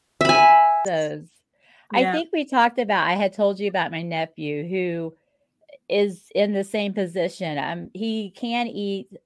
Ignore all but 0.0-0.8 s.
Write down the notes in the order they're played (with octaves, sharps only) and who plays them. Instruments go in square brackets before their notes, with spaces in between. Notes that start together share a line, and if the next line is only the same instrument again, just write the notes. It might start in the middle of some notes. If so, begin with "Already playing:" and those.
[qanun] E5
B5
G#5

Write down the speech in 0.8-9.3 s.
those i think we talked about i had told you about my nephew who is in the same position um he can eat